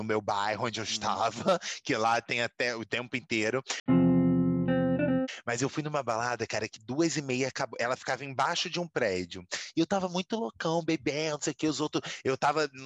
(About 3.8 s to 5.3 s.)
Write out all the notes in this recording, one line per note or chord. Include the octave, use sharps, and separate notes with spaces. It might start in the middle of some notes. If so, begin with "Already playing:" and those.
E2 C3 F3 C4
C4
D4
C4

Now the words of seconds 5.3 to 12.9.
Mas eu fui numa balada, cara, que duas e meia acabou. Ela ficava embaixo de um prédio. E eu tava muito loucão, bebendo, não sei o que, os outros. Eu tava.